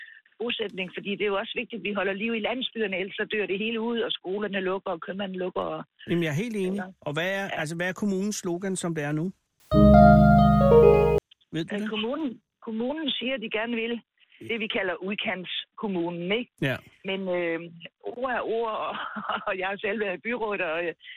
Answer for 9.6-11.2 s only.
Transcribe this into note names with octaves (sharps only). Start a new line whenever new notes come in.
C2 C3 D#3 G#3 D#5
F5
F5
D#5
C#5
A#4
G#4
G#4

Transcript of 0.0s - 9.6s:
bosætning, fordi det er jo også vigtigt, at vi holder liv i landsbyerne, ellers så dør det hele ud, og skolerne lukker, og købmanden lukker. Og... Jamen, jeg er helt enig. Og hvad er, altså, hvad er kommunens slogan, som det er nu?